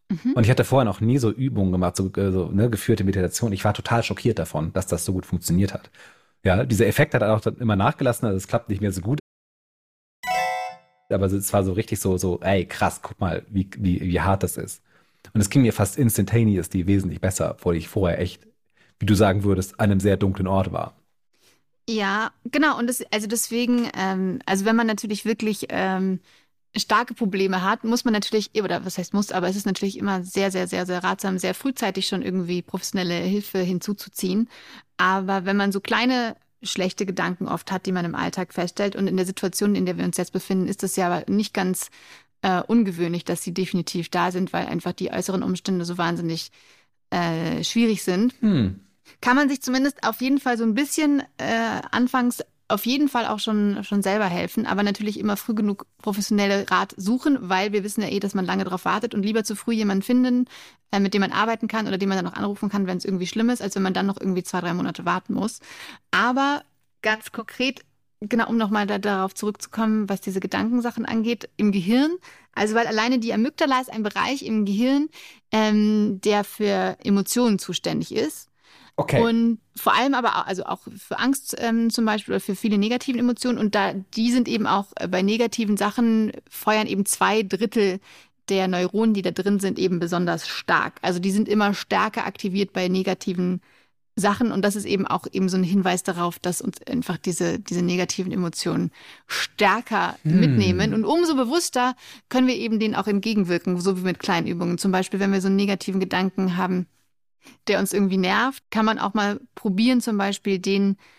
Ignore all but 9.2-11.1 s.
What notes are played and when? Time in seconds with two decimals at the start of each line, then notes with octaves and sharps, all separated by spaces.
10.24 B5
10.27 F#5
10.31 E5
10.34 C5
10.38 A5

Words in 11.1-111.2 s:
aber es war so richtig so, so, ey, krass, guck mal, wie, wie, wie hart das ist. Und es ging mir fast instantaneous, die wesentlich besser, obwohl ich vorher echt, wie du sagen würdest, an einem sehr dunklen Ort war. Ja, genau. Und das, also deswegen, ähm, also wenn man natürlich wirklich ähm, starke Probleme hat, muss man natürlich, oder was heißt muss, aber es ist natürlich immer sehr, sehr, sehr, sehr ratsam, sehr frühzeitig schon irgendwie professionelle Hilfe hinzuzuziehen. Aber wenn man so kleine schlechte Gedanken oft hat, die man im Alltag feststellt und in der Situation, in der wir uns jetzt befinden, ist es ja aber nicht ganz äh, ungewöhnlich, dass sie definitiv da sind, weil einfach die äußeren Umstände so wahnsinnig äh, schwierig sind. Hm. Kann man sich zumindest auf jeden Fall so ein bisschen äh, anfangs auf jeden Fall auch schon, schon selber helfen, aber natürlich immer früh genug professionelle Rat suchen, weil wir wissen ja eh, dass man lange darauf wartet und lieber zu früh jemanden finden, äh, mit dem man arbeiten kann oder den man dann noch anrufen kann, wenn es irgendwie schlimm ist, als wenn man dann noch irgendwie zwei, drei Monate warten muss. Aber ganz konkret, genau, um nochmal da, darauf zurückzukommen, was diese Gedankensachen angeht, im Gehirn. Also weil alleine die Amygdala ist ein Bereich im Gehirn, ähm, der für Emotionen zuständig ist. Okay. Und vor allem aber auch, also auch für Angst ähm, zum Beispiel oder für viele negative Emotionen. Und da, die sind eben auch äh, bei negativen Sachen feuern eben zwei Drittel der Neuronen, die da drin sind, eben besonders stark. Also die sind immer stärker aktiviert bei negativen Sachen und das ist eben auch eben so ein Hinweis darauf, dass uns einfach diese, diese negativen Emotionen stärker hm. mitnehmen und umso bewusster können wir eben denen auch entgegenwirken, so wie mit kleinen Übungen. Zum Beispiel, wenn wir so einen negativen Gedanken haben, der uns irgendwie nervt, kann man auch mal probieren, zum Beispiel den